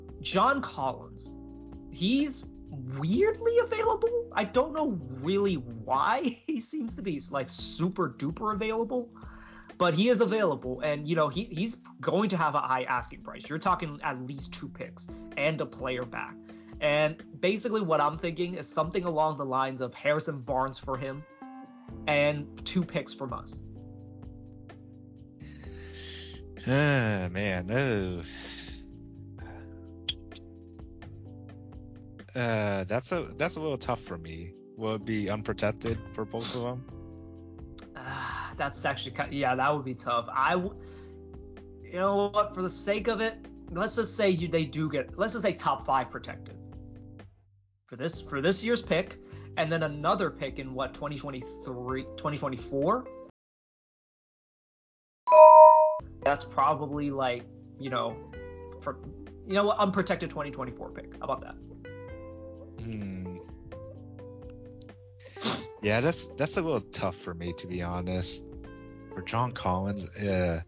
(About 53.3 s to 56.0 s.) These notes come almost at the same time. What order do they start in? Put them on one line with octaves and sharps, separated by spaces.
B5 D#5 A#5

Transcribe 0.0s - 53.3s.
John Collins. He's weirdly available. I don't know really why he seems to be like super duper available, but he is available, and you know he he's going to have a high asking price. You're talking at least two picks and a player back. And basically, what I'm thinking is something along the lines of Harrison Barnes for him and two picks from us. Ah, man, oh. Uh, that's a that's a little tough for me. Will it be unprotected for both of them? Uh, that's actually yeah, that would be tough. I, w- you know what? For the sake of it, let's just say you they do get. Let's just say top five protected for this for this year's pick, and then another pick in what 2023 2024.